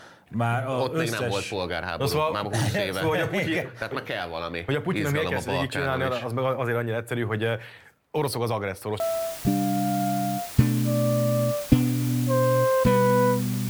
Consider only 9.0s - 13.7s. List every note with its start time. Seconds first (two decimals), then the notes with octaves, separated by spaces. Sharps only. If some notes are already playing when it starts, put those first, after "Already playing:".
Already playing: E5
9.45 C3 G3 D4 F5
10.58 B2 A3 D4
10.87 D5
11.72 B2 B3 D4
12.29 C5
12.85 B2 G3 B3 B4